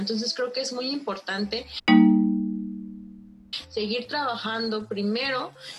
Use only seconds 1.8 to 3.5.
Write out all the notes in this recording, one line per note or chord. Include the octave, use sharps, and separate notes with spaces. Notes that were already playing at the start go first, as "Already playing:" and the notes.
G3 A#3 D#4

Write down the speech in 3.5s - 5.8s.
seguir trabajando primero